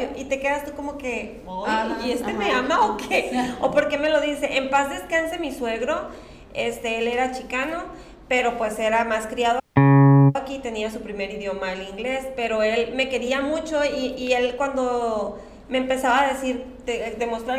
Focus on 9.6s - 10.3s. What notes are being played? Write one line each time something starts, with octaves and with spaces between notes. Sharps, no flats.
C#3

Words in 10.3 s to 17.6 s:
aquí, tenía su primer idioma, el inglés, pero él me quería mucho y, y él cuando me empezaba a decir, de- demostrar